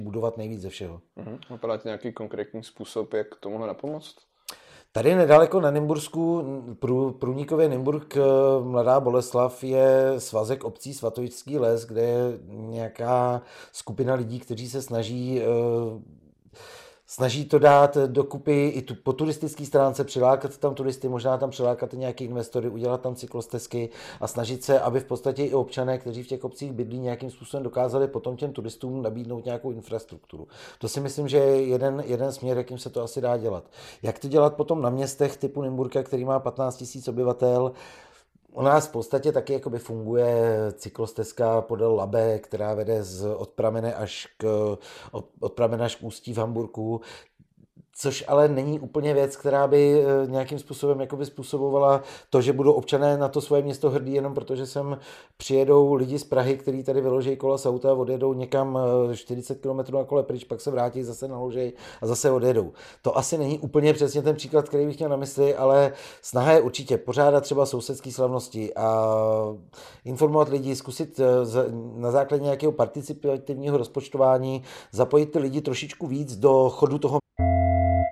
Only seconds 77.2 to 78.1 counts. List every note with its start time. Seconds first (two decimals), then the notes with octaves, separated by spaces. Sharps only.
77.39 F2 E5 F5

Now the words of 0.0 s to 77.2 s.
budovat nejvíc ze všeho. Uh-huh. Napadá nějaký konkrétní způsob, jak tomuhle napomoct? Tady nedaleko na Nymbursku, prů, průnikově Nymburk, eh, Mladá Boleslav, je svazek obcí Svatojický les, kde je nějaká skupina lidí, kteří se snaží uh, snaží to dát dokupy i tu, po turistické stránce, přilákat tam turisty, možná tam přilákat nějaké investory, udělat tam cyklostezky a snažit se, aby v podstatě i občané, kteří v těch obcích bydlí, nějakým způsobem dokázali potom těm turistům nabídnout nějakou infrastrukturu. To si myslím, že je jeden, jeden směr, jakým se to asi dá dělat. Jak to dělat potom na městech typu Nymburka, který má 15 000 obyvatel, u nás v podstatě taky jakoby funguje cyklostezka podél Labe, která vede z, od pramene až k, od, až k Ústí v Hamburku což ale není úplně věc, která by eh, nějakým způsobem jakoby způsobovala to, že budou občané na to svoje město hrdí jenom protože sem přijedou lidi z Prahy, kteří tady vyloží kola z auta, odjedou někam 40 eh, km na kole pryč, pak se vrátí, zase naloží a zase odjedou. To asi není úplně přesně ten příklad, který bych měl na mysli, ale snaha je určitě pořádat třeba sousedské slavnosti a informovat lidi, zkusit eh, na základě nějakého participativního rozpočtování zapojit ty lidi trošičku víc do chodu toho